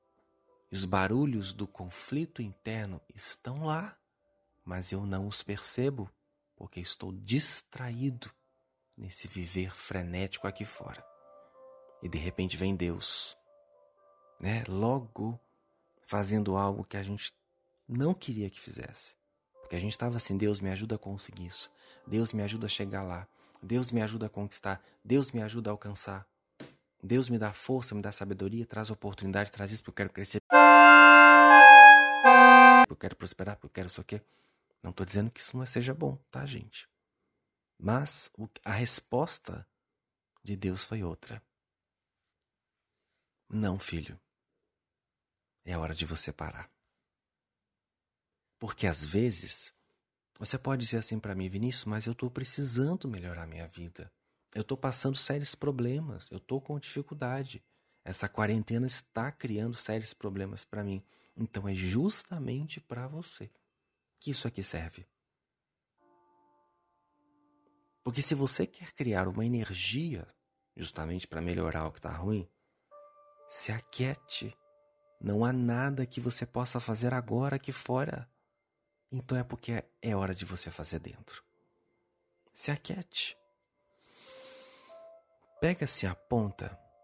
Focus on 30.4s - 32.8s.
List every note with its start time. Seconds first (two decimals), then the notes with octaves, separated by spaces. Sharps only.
30.53 D4 C5 F5
31.51 G#5
32.25 B3 C5 G5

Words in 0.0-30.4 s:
E os barulhos do conflito interno estão lá, mas eu não os percebo porque estou distraído nesse viver frenético aqui fora. E de repente vem Deus, né? Logo fazendo algo que a gente não queria que fizesse. Porque a gente estava assim, Deus me ajuda a conseguir isso. Deus me ajuda a chegar lá. Deus me ajuda a conquistar. Deus me ajuda a alcançar. Deus me dá força, me dá sabedoria, traz oportunidade, traz isso porque eu quero crescer,